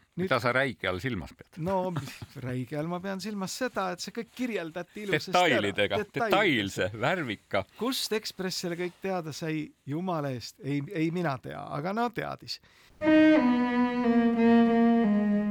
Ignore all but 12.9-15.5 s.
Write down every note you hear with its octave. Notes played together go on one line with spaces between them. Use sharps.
D#4
B3
A#3
A#3
A#3
G#3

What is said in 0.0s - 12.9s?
Nüüd... mida sa räige all silmas pead? no räige all ma pean silmas seda, et see kõik kirjeldati ilusasti detailidega, detailse, värvika. kust Ekspress selle kõik teada sai, jumala eest, ei, ei mina tea, aga no teadis.